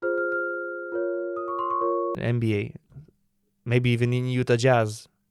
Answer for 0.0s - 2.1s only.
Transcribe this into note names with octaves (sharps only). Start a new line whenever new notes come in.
F4 G#4 C5 F6
F6
F6
F4 A#4 C#5
D#6
C#6
C6
C#6
F4 A#4 C#5